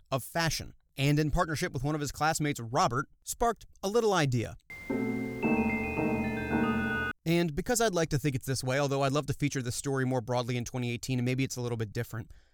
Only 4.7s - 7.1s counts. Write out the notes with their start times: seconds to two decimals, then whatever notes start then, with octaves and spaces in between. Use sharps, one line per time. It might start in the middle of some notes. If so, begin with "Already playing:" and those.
Already playing: C7
4.90 B2 A3 C4
5.42 E1 D#2 D#3 A3 D#4 E7
5.57 D#7
5.70 C7
5.83 D#7
5.97 E1 D#2 D#3 A3 D#4 E7
6.10 D#7
6.24 A6
6.37 G6
6.50 E1 D#2 D#3 A3 D#4 F#6
6.63 D#6
6.78 F#6
6.90 F#6